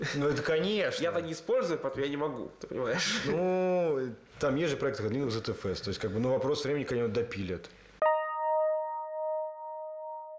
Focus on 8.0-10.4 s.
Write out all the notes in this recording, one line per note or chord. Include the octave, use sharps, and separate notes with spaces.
D#5 A#5